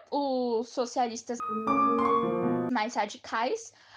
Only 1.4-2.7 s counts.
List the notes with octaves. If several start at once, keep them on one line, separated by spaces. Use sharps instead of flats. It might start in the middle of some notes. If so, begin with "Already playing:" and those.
Already playing: D#6
A3
C#4 D6
A#3
C6
A#3 C#6
F3
B2